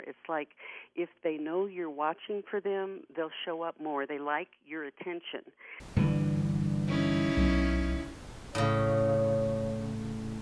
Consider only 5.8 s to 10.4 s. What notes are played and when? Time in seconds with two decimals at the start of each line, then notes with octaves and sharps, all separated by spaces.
5.96 G2 D3 E3
6.88 C#4 D#4 E4
7.37 B1
8.55 A2 C#3 C#5